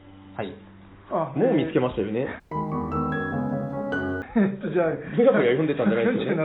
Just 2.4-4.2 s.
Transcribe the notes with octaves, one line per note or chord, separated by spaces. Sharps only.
D#3 G#3 B5
E2 C#6
D#3 G#3 B3 E6
F#2 G#6
C#3 G#3 B3
C#3
G#3 C#4
F#2 F#6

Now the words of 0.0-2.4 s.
はい。あもう見つけまましたよね。